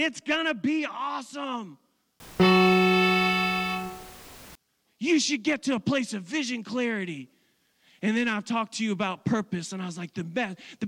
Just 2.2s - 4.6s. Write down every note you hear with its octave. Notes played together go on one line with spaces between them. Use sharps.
F#3 F#4 A4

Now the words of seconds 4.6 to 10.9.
You should get to a place of vision clarity. And then I've talked to you about purpose, and I was like, the best, the